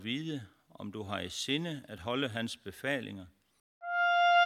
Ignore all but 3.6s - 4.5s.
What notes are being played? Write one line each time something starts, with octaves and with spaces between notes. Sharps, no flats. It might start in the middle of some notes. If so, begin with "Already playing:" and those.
F5